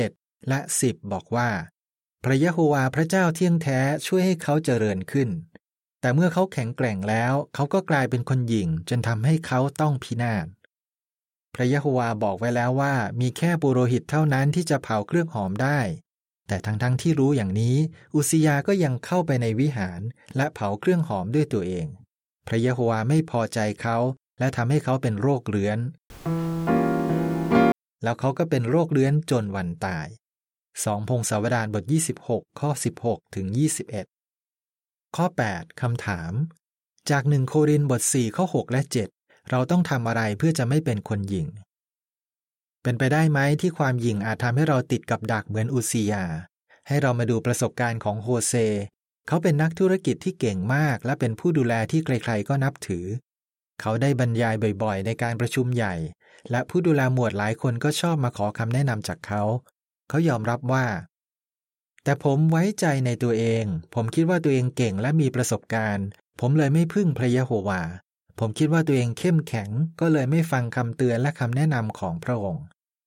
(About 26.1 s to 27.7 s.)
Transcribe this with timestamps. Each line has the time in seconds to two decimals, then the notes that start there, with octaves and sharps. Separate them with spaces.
26.25 E3
26.67 G3 A#3 C#4 F4
27.09 E3
27.51 G3 A#3 C#4 F4